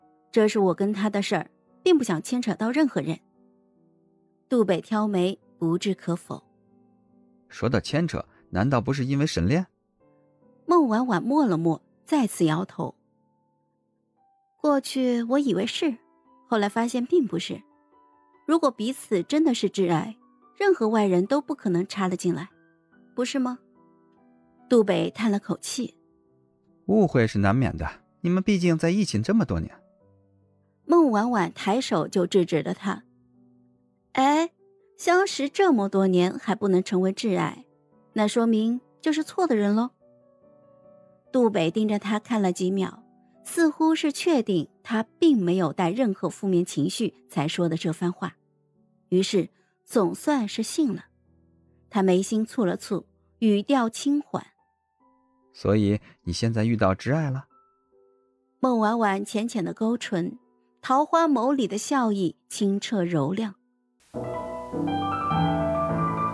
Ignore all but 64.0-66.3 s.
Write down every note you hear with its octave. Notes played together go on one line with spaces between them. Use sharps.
B1 B2 B3 E5
E5
B5
G1 G2 E3 B3
G5
D6
E6
D6
E2 D3 A3 G5
E5
E5
D6
A1 A2 E3
D6
B5
D6